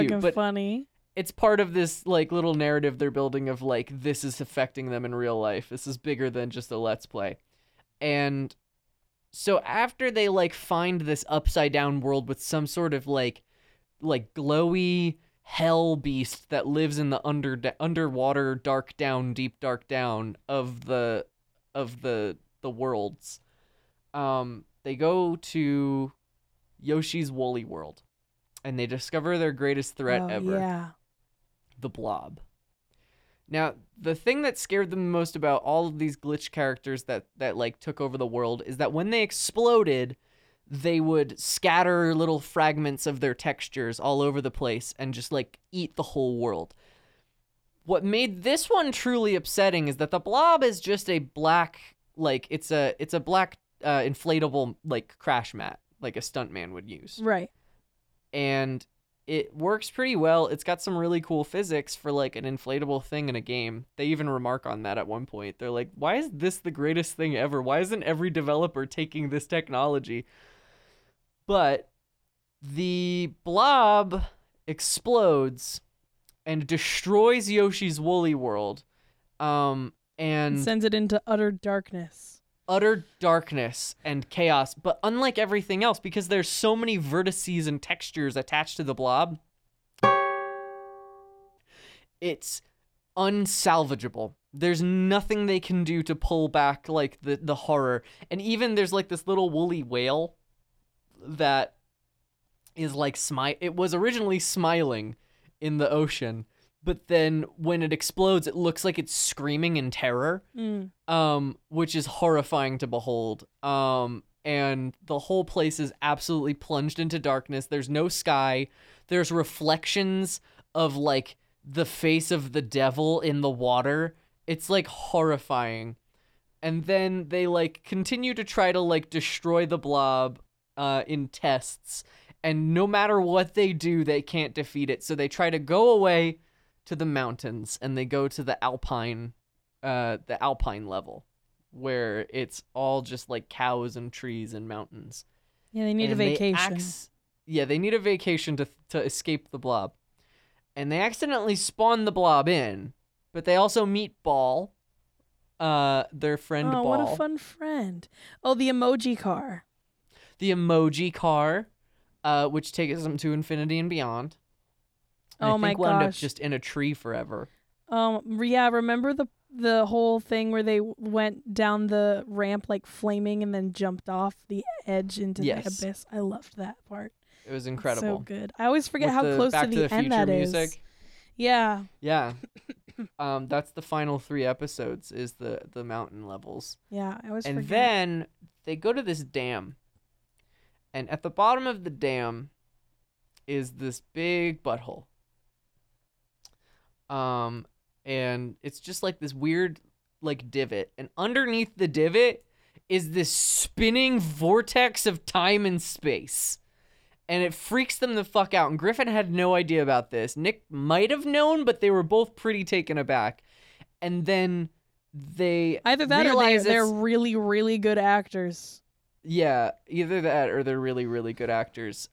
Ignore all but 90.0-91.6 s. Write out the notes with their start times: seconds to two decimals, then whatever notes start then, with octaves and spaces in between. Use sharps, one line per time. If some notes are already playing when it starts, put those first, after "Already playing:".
90.03 G4 C#5